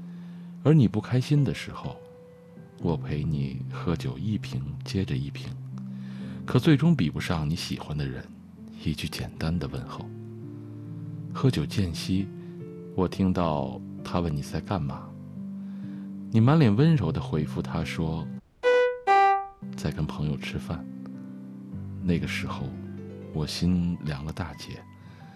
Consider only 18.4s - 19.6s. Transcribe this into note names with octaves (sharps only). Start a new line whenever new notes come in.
B4
G4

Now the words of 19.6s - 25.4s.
在跟朋友吃饭。那个时候，我心凉了大截，